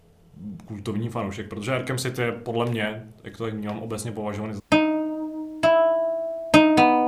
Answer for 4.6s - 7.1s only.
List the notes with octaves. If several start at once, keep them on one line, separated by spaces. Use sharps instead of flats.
D#4
E4
D#4
B3